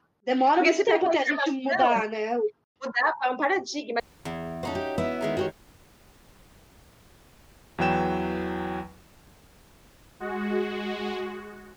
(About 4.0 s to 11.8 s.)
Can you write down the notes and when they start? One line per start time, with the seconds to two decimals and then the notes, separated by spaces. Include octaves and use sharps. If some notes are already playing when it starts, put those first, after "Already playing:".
4.25 E2
4.63 C#4 D#4 F#4 A4 C5
4.75 G4
4.98 B3 E4 E5
5.21 D#3 G#3 D#4
5.37 F#4 G4 C#5
7.78 E2 E3 F#3 B4 G5 E7
10.20 G#3 F#4